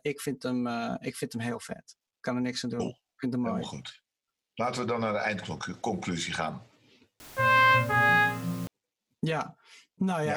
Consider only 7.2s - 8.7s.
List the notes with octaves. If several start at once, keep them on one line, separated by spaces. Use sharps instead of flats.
A#2 C5
C4
A#2
A#2 G#4
F3
C4
F3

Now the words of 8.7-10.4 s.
Ja, nou ja, Ja.